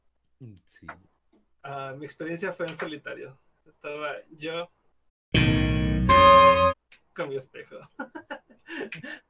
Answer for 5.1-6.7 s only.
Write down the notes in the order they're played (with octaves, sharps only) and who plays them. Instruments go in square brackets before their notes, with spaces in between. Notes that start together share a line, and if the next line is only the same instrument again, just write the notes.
[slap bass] B1 A2 D#3
[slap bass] F2 [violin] C#5 D#6 [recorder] C6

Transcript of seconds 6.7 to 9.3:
con mi espejo.